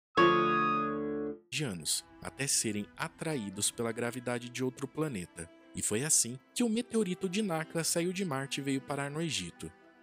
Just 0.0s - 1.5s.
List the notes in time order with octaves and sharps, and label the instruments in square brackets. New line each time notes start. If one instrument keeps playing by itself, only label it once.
[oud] D2 D3 [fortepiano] F3 [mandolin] C#5 [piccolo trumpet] D#6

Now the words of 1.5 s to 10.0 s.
de anos, até serem atraídos pela gravidade de outro planeta. E foi assim que o meteorito de Nakla saiu de Marte e veio parar no Egito.